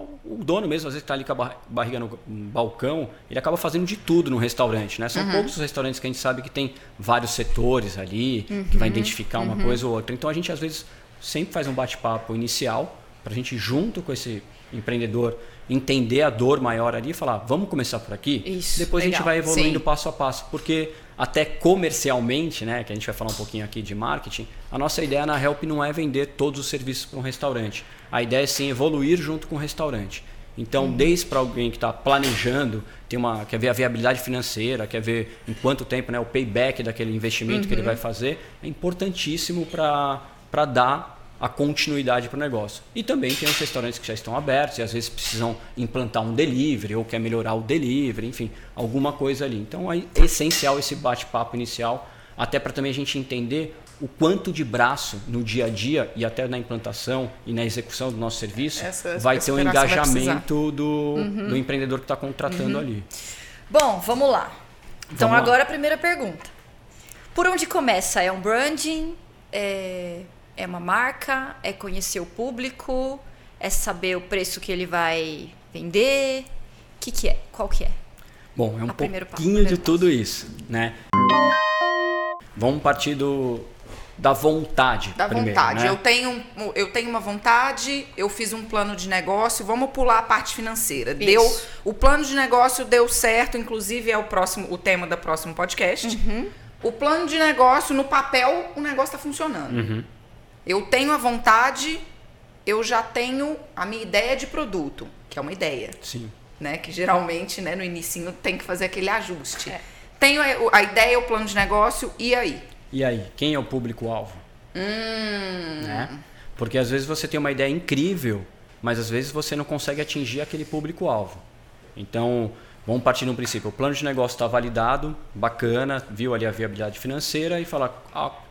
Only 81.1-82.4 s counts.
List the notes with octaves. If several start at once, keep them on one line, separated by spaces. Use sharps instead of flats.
G2 B2 C6
C3 G3 D4 D#5
A5 G6
F4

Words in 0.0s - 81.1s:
o dono mesmo, às vezes está ali com a bar- barriga no balcão, ele acaba fazendo de tudo no restaurante, né? São Uhum. poucos os restaurantes que a gente sabe que tem vários setores ali, que Uhum. vai identificar uma coisa ou outra. Então a gente às vezes sempre faz um bate-papo inicial para a gente junto com esse empreendedor entender a dor maior ali e falar, vamos começar por aqui. Isso, Depois legal. a gente vai evoluindo Sim. passo a passo, porque até comercialmente, né, que a gente vai falar um pouquinho aqui de marketing, a nossa ideia na Help não é vender todos os serviços para um restaurante. A ideia é sim evoluir junto com o restaurante. Então, Uhum. desde para alguém que está planejando, tem uma, quer ver a viabilidade financeira, quer ver em quanto tempo né, o payback daquele investimento que ele Uhum. vai fazer, é importantíssimo para dar a continuidade para o negócio. E também tem os restaurantes que já estão abertos e às vezes precisam implantar um delivery ou quer melhorar o delivery, enfim, alguma coisa ali. Então é essencial esse bate-papo inicial, até para também a gente entender o quanto de braço no dia a dia e até na implantação e na execução do nosso serviço Essa- vai ter um engajamento do, do empreendedor que está contratando ali. Bom, vamos lá. Então Vamos lá. agora a primeira pergunta. Por onde começa? É um branding? É, é uma marca? É conhecer o público? É saber o preço que ele vai vender? O que, que é? Qual que é? Bom, é um A passo, pouquinho primeiro de tudo isso, né?